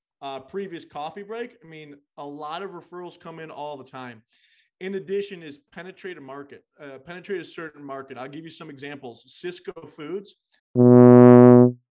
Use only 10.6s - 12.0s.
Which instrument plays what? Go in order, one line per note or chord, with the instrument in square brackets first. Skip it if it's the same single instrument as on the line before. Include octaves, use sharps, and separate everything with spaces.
[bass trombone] B2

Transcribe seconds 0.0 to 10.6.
uh, previous coffee break. I mean, a lot of referrals come in all the time in addition is penetrate a market uh, penetrate a certain market. I'll give you some examples. Sysco foods